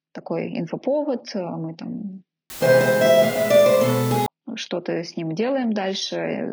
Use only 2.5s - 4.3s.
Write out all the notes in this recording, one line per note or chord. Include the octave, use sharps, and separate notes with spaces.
D2 C3 E3 G#3 B3 C5
C5
E5
A2 E3 G#3 B3 F5
E5
D5
C5
B2 G#3 B3 A4
G#4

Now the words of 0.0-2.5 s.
Такой инфоповод, мы там